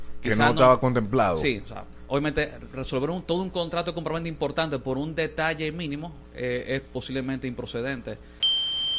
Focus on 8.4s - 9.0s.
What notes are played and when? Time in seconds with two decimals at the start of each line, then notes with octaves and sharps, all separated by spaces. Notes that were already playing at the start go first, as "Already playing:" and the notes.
8.43 G7